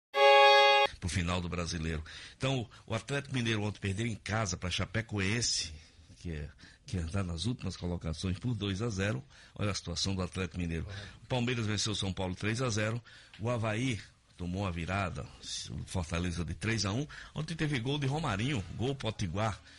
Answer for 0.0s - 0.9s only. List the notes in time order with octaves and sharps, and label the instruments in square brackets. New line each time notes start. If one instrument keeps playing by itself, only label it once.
[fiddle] G#4 C#5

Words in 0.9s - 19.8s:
para o final do brasileiro. Então, o Atlético Mineiro ontem perdeu em casa para Chapecoense, que é que está nas últimas colocações por 2 a 0. Olha a situação do Atlético Mineiro. O Palmeiras venceu o São Paulo 3 a 0. O Havaí tomou a virada, Fortaleza de 3 a 1. Ontem teve gol de Romarinho, gol Potiguar.